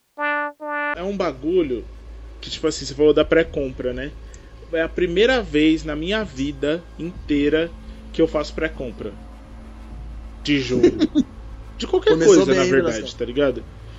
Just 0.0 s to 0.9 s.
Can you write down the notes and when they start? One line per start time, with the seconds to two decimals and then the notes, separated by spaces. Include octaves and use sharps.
0.18 D4
0.61 D4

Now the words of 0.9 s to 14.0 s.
é um bagulho que, tipo assim, você falou da pré-compra, né? É a primeira vez na minha vida inteira que eu faço pré-compra de jogo. De qualquer Começou coisa, bem, na verdade, tá ligado?